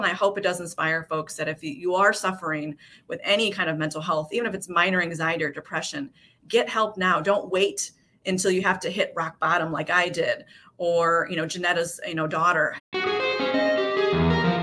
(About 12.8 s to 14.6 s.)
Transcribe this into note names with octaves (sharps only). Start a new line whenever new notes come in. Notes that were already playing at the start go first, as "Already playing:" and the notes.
F#4
G#4
C5
C#4
D#5
G4
G#4
E2
A#4
F3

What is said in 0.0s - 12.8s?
And I hope it does inspire folks that if you are suffering with any kind of mental health, even if it's minor anxiety or depression, get help now. Don't wait until you have to hit rock bottom like I did, or you know Janetta's you know daughter.